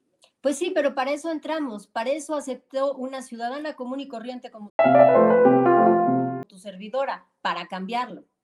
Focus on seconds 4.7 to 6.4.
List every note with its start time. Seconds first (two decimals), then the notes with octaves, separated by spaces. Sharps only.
4.79 E5
4.84 C3 F5
4.95 D5
4.99 E5
5.08 B4
5.15 F3 A3 C5
5.30 B4
5.45 C3 G4
5.66 F4
5.76 F3 A3
5.86 F4
6.07 C3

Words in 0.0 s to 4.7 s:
Pues sí, pero para eso entramos, para eso aceptó una ciudadana común y corriente como